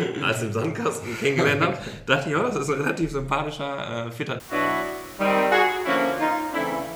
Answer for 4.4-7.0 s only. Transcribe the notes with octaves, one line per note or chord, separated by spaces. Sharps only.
B2 F#3 B3 D4 E4 F#4
D#3 G3 C4
F#4 G#4
D3 F3 A#3 C#4 E4 F#4
D#4 F4
C#3 E3 A3 C4 D4 E4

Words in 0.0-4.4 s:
als im Sandkasten kennengelernt habe, dachte ich, ja, das ist ein relativ sympathischer, äh, fitter